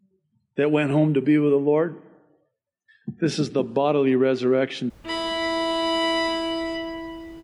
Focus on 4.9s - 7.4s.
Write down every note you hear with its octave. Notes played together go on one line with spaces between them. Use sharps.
E4 B5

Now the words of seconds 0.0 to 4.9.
that went home to be with the Lord. This is the bodily resurrection.